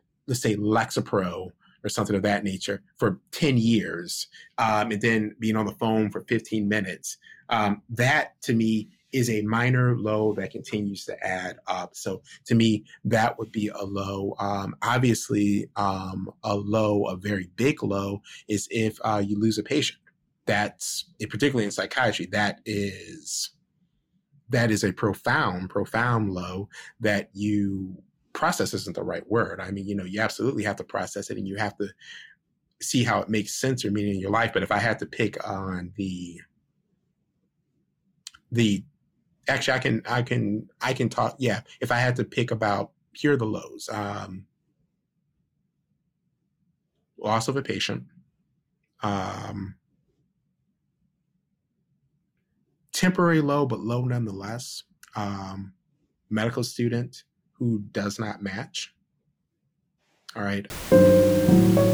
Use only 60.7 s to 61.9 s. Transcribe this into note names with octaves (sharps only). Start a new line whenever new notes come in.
G2 D#3 F#3 C5
A2 F#3
C#5